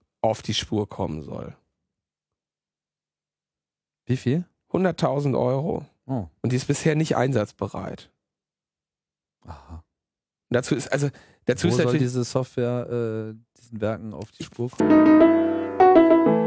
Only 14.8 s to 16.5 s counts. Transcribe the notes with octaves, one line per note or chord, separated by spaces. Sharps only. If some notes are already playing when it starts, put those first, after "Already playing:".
Already playing: G2 D#3 F#3 A3
D#4
D#4
E4
F#4
E4
E4
E3 A3